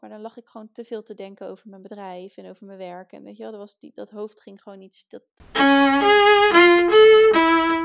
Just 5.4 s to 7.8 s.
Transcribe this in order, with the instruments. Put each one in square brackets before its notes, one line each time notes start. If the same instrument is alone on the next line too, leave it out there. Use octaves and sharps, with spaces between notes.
[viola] C#4
G#4
F4
A4
E4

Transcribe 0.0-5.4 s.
Maar dan lag ik gewoon te veel te denken over mijn bedrijf en over mijn werk. En weet je wel, dat, was dat hoofd ging gewoon niet, dat,